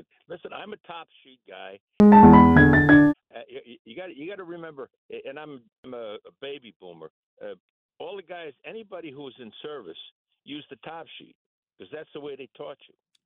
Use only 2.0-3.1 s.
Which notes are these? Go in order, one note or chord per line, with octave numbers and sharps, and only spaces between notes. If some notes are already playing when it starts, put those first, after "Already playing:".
Already playing: G#3
A5
E2
B5
D3 G#6
A6
D4 G#6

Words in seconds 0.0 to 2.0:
Listen, I'm a top sheet guy.